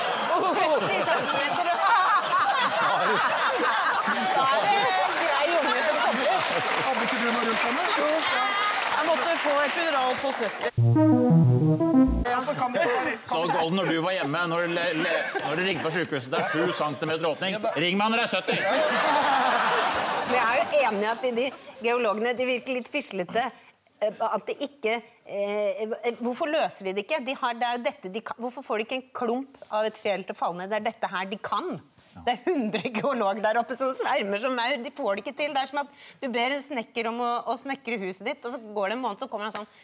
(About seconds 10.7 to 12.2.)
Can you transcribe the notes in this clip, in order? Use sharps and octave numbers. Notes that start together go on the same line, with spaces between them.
A#2
D#4
B3
E3
B2
D#3
E4
C4
A#1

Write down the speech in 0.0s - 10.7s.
cm! Da er det grei unge som kommer. Hadde ikke du noe rundt henne? Jeg måtte få epidural på 70.